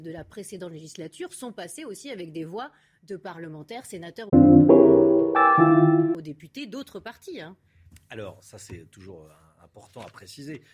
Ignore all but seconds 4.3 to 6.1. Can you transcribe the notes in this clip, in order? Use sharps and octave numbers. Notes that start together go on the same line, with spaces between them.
F#2 D#3 C4 D4 F4
E4 G4 G#4 A#4 B4 C#5
G5 G#5 D6 E6 A6
D#3 E4 F4